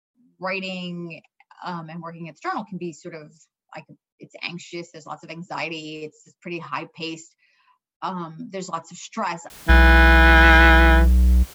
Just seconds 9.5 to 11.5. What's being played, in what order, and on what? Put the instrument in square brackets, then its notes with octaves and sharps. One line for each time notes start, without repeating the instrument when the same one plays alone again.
[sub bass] B1 [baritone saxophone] E3